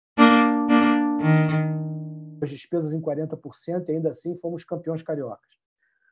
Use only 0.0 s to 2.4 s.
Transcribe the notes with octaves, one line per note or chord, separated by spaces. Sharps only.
A#3 D4
A#3 D4
D#3